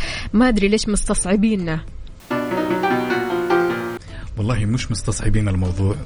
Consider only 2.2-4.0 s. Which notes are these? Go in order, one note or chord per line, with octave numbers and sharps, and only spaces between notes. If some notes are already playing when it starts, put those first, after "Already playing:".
B2 D4
F#3
D#4
F#3
G4
B2
A#2 F#4
F3
F3 G4
A#2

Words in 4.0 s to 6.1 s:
والله مش مستصعبين الموضوع.